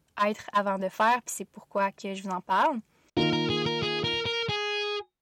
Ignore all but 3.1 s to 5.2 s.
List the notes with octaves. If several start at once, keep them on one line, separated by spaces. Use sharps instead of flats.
D#3 A#3 F4 A#4
A#4
G#4
A#4
G#4
A#4
A#4
G#4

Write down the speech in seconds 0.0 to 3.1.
être avant de faire, puis c'est pourquoi que je vous en parle.